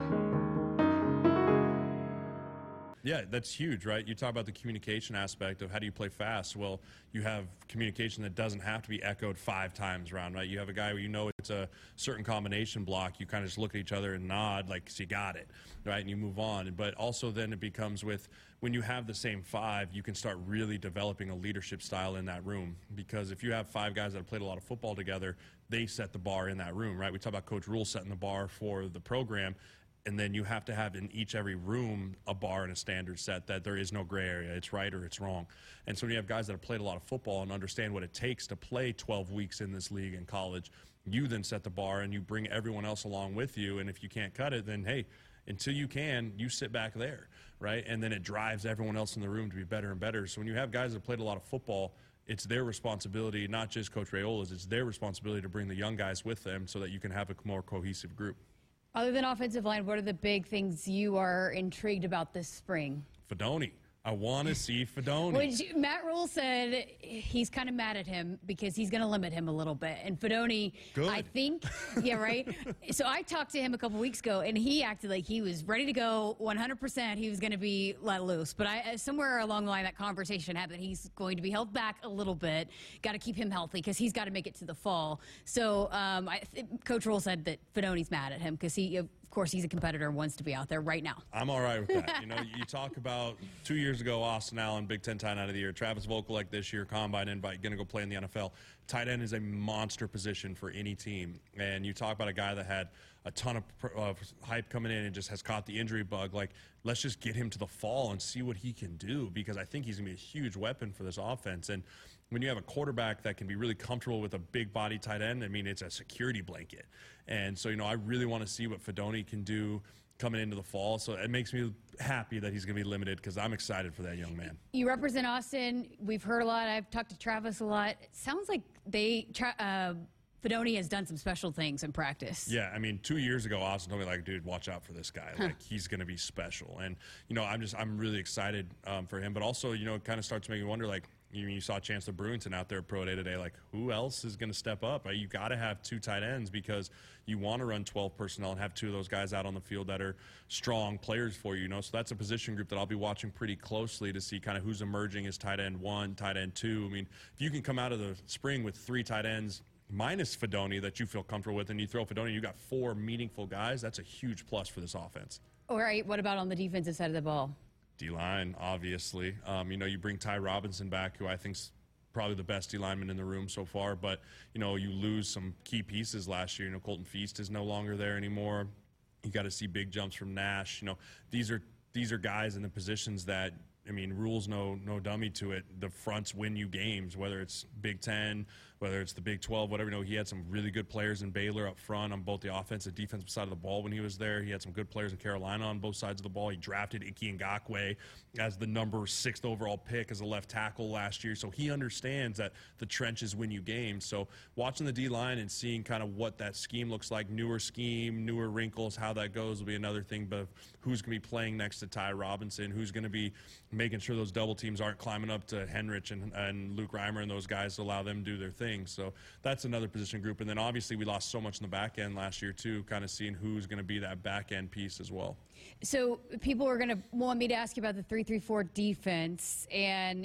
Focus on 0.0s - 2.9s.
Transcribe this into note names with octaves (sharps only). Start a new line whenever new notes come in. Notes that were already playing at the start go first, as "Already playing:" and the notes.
Already playing: D#2 C#4
D#3 G#3
D#2
D#3 G#3
F#2 D#4
C#3 G#3
F#2 E4
F#4
C#3 G#3 G#4